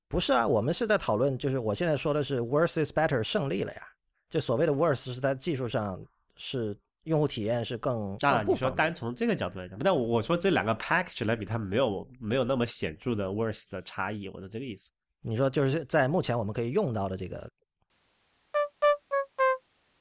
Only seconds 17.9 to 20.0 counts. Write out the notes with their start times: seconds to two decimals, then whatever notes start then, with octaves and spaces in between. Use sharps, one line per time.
18.55 D5
18.83 D5
19.12 C#5
19.39 C5